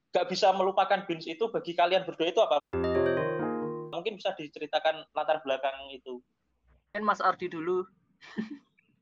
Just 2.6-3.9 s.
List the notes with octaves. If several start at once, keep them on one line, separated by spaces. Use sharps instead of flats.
F2 G4
D#5
C3 F3 C#5
C5
D#3 F4
A#3 D#4 G#4
D#3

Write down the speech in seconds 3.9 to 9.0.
Mungkin bisa diceritakan latar belakang itu. kan Mas Ardi dulu